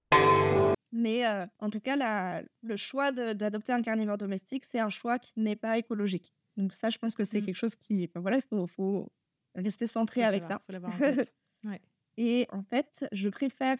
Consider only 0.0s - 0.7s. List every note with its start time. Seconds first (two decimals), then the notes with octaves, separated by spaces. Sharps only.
0.12 G1 G2 D3 E3 G3
0.51 A2 E3 G3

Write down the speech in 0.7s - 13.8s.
Mais euh, en tout cas, la, le choix d'adopter un carnivore domestique, c'est un choix qui n'est pas écologique. Donc ça, je pense que c'est mm. quelque chose qui... voilà, il faut, faut, rester centré avec ça. Faut l'avoir en tête. ouais. Et en fait, je préfère...